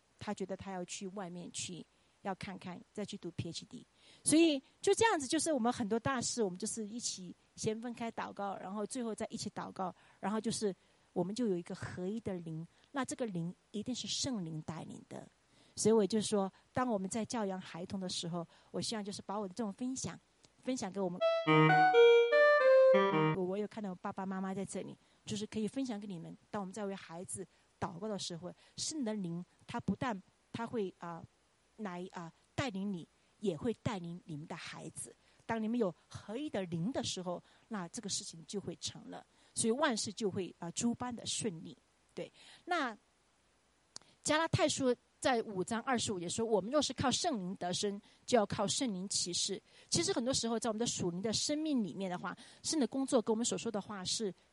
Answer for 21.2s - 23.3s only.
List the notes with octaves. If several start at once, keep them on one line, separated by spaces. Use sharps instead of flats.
E5
D#3
F#5
A#4
D5
C5
G3
D#3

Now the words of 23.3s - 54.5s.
我有看到爸爸妈妈在这里，就是可以分享给你们。当我们在为孩子祷告的时候，圣的灵他不但他会啊来啊带领你，也会带领你们的孩子。当你们有合一的灵的时候，那这个事情就会成了，所以万事就会啊诸般的顺利。对，那加拉太书在五章二十五节说：“我们若是靠圣灵得生，就要靠圣灵启示。”其实很多时候，在我们的属灵的生命里面的话，圣的工作跟我们所说的话是